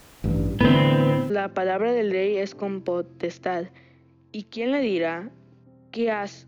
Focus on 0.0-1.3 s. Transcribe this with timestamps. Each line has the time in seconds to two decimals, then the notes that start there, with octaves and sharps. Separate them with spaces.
0.24 A1 G2
0.61 A2 D3 E3 B3 C4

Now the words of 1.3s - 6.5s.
la palabra del rey es con potestad. ¿Y quién le dirá, ¿qué,